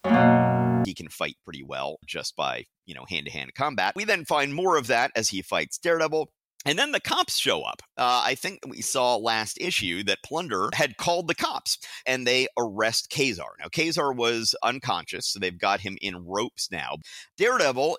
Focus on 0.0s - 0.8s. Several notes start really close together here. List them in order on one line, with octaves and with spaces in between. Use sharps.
F#2 A#3 B2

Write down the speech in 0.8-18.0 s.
he can fight pretty well just by, you know, hand to hand combat. We then find more of that as he fights Daredevil And then the cops show up. Uh, I think we saw last issue that Plunder had called the cops and they arrest Ka-Zar. Now, Ka-Zar was unconscious, so they've got him in ropes now. Daredevil